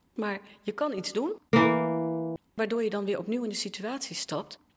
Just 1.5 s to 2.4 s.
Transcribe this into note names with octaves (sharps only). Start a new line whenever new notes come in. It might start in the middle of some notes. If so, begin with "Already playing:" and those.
E3 A#3